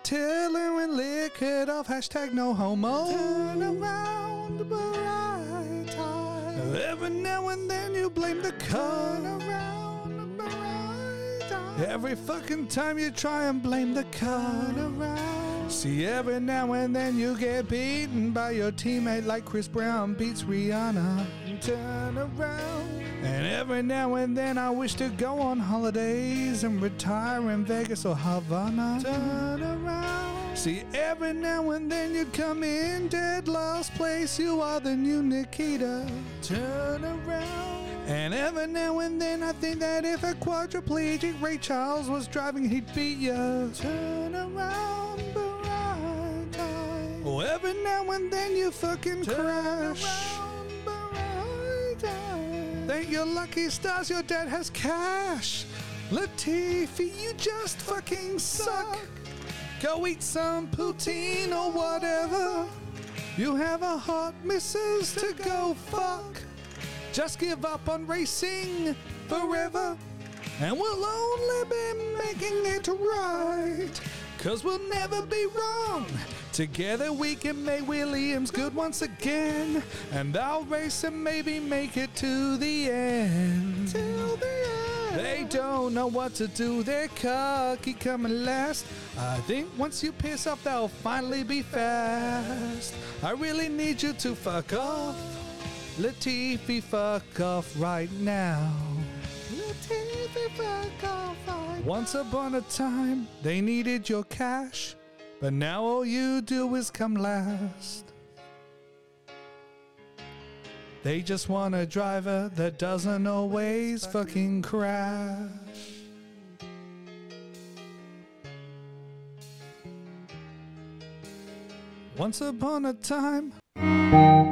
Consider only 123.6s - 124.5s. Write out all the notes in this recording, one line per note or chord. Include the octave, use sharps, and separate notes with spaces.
F#2 D#4
D#3 G5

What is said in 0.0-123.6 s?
tiller and lick it off. Hashtag no homo. Turn around, but I time. Every now and then you blame the car. Turn around, but I time. Every fucking time you try and blame the car. Turn around. See, every now and then you get beaten by your teammate like Chris Brown beats Rihanna. Turn around. And every now and then I wish to go on holidays and retire in Vegas or Havana. Turn around. See, every now and then you come in dead last place. You are the new Nikita. Turn around. And every now and then I think that if a quadriplegic Ray Charles was driving, he'd beat you. Turn around, Oh, every now and then you fucking crash. Thank your lucky stars your dad has cash. Latifi, you just fucking suck. Go eat some poutine or whatever. You have a hot missus to go fuck. Just give up on racing forever. And we'll only be making it right. Cause we'll never be wrong. Together we can make Williams good once again. And I'll race and maybe make it to the end. Till the end. They don't know what to do, they're cocky coming last. I think once you piss off, they'll finally be fast. I really need you to fuck off. Latifi, fuck off right now. Latifi, fuck off right Once upon a time, they needed your cash. But now all you do is come last. They just want a driver that doesn't always fucking crash. Once upon a time,